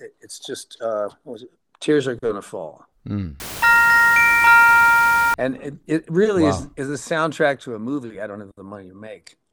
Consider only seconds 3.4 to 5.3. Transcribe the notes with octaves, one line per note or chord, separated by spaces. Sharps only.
A#5 F6 A#6
A#6
D7
A#5 F6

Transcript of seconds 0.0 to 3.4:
it's just uh, "Tears Are Gonna Fall," mm.